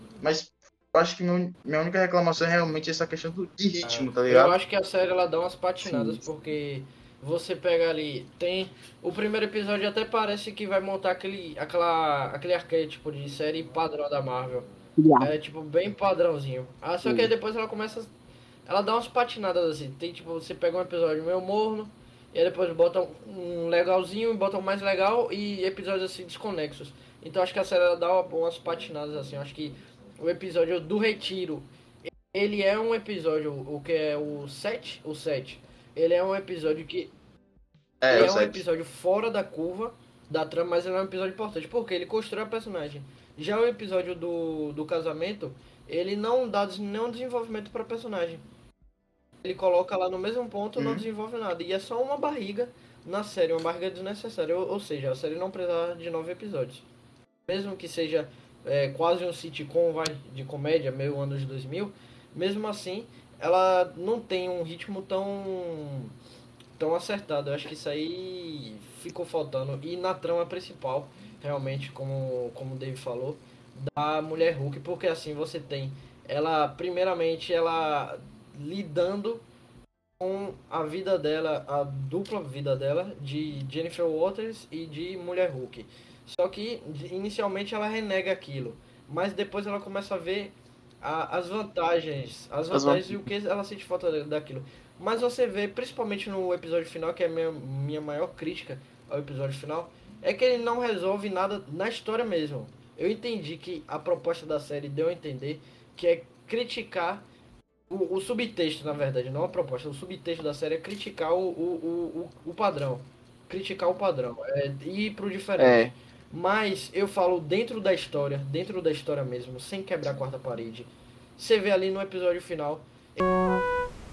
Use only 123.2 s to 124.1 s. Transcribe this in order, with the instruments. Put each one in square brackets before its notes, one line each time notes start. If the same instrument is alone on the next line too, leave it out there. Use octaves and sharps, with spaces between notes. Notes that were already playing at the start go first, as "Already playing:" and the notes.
Already playing: [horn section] F#3 [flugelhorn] C#5
[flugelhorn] B4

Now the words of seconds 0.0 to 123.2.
Mas eu acho que meu- minha única reclamação é realmente essa questão do, de ritmo, tá Eu ligado? acho que a série ela dá umas patinadas Sim. porque você pega ali, tem. O primeiro episódio até parece que vai montar aquele, aquela, aquele arquétipo de série padrão da Marvel. É tipo bem padrãozinho. Ah, só que aí depois ela começa. Ela dá umas patinadas assim. Tem tipo, você pega um episódio meio morno, e aí depois bota um legalzinho, bota um mais legal e episódios assim desconexos. Então acho que a série ela dá umas patinadas assim. Acho que o episódio do Retiro, ele é um episódio, o que é o 7? O 7 ele é um episódio que. É, ele eu é um sei. episódio fora da curva da trama, mas ele é um episódio importante. Porque ele constrói a personagem. Já o episódio do, do casamento, ele não dá nenhum desenvolvimento pra personagem. Ele coloca lá no mesmo ponto não Uhum. desenvolve nada. E é só uma barriga na série, uma barriga desnecessária. Ou, ou seja, a série não precisa de nove episódios. Mesmo que seja é, quase um sitcom vai, de comédia, meio anos 2000, mesmo assim, ela não tem um ritmo tão tão acertado. Eu acho que isso aí ficou faltando. E na trama principal, realmente, como, como o Dave falou, da mulher Hulk, porque assim você tem ela, primeiramente, ela lidando com a vida dela, a dupla vida dela, de Jennifer Waters e de Mulher Hulk. Só que inicialmente ela renega aquilo, mas depois ela começa a ver a- as vantagens, as As vantagens e o que ela sente falta da- daquilo. Mas você vê, principalmente no episódio final, que é a minha, minha maior crítica ao episódio final, é que ele não resolve nada na história mesmo. Eu entendi que a proposta da série deu a entender que é criticar o, o subtexto, na verdade, não a proposta. O subtexto da série é criticar o, o, o, o, o padrão. Criticar o padrão. É ir pro diferente. É. Mas eu falo dentro da história, dentro da história mesmo, sem quebrar a quarta parede. Você vê ali no episódio final,